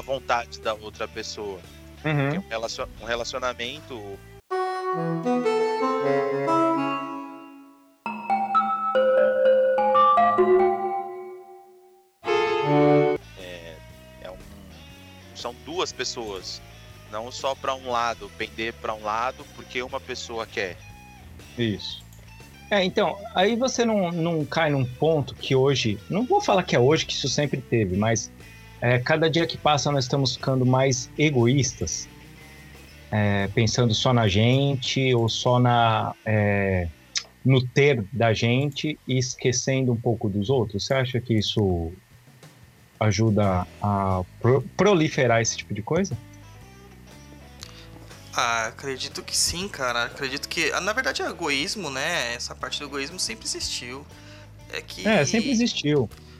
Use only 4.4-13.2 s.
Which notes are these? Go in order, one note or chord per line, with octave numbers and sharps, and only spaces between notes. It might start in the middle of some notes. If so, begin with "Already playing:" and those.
F#4
E3
B3
A4
A4
C4
C#3
C#3
E4
C#4
A#5
G5
E6
C5
D5
C5
G#5
D6
F5
F#4
G5
F4 G#4 A4
D3 F#4